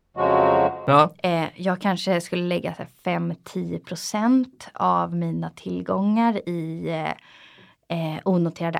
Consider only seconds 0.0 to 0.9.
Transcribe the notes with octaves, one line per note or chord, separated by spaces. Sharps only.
F2 C#3 F3 F#3 G#3 F#4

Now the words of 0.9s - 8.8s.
Ja. Eh, jag kanske skulle lägga så här 5-10 av mina tillgångar i eh, eh, onoterade